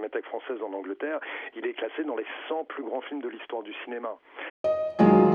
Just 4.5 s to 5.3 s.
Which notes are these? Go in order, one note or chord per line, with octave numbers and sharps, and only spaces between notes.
D#5
E1 D#3 F#3 G#3 F4 G#4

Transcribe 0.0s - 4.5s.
française en Angleterre. Il est classé dans les 100 plus grands films de l'histoire du cinéma.